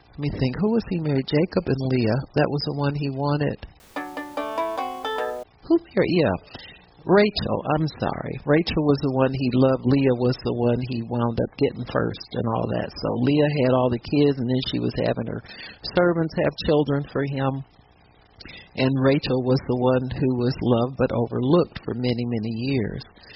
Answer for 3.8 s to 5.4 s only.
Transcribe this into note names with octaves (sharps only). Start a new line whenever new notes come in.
F#3 D4
D4
A3 D4
E4
C4 F#4
A4
B2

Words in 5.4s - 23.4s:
Who married? Yeah. Rachel, I'm sorry. Rachel was the one he loved. Leah was the one he wound up getting first and all that. So Leah had all the kids, and then she was having her servants have children for him. And Rachel was the one who was loved but overlooked for many, many years.